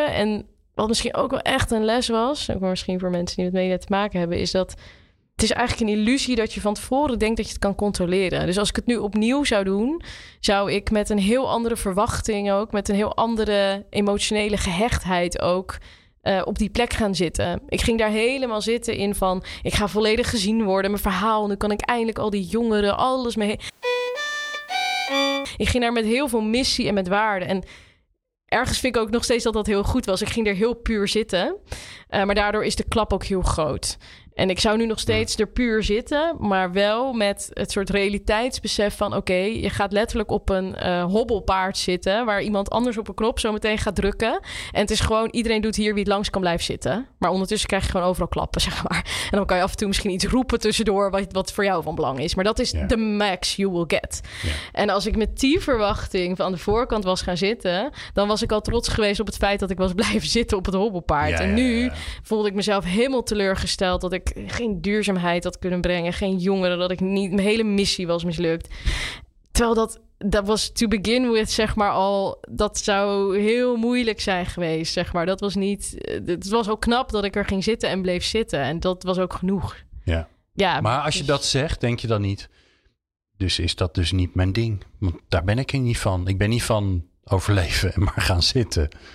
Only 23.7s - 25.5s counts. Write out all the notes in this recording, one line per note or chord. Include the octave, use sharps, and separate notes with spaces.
B4
D5
F#5 G5
C#4 D6